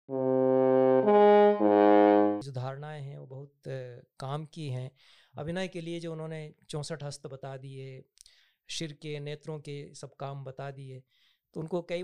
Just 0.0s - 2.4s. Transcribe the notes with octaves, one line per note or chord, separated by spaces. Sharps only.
C3
G#3
G#2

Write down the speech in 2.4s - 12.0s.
जो धारणाएँ हैं वो बहुत काम की हैं अभिनय के लिए जो उन्होंने चौंसठ हस्त बता दिए शिर के नेत्रों के सब काम बता दिए तो उनको कई